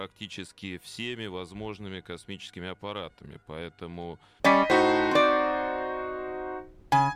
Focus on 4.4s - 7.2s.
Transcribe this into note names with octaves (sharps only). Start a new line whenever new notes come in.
G3 C#4 D5 D#5 B6
A2 D#4 F#4 C5
C4 D5
C#3 G#5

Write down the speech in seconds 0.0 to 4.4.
практически всеми возможными космическими аппаратами. Поэтому,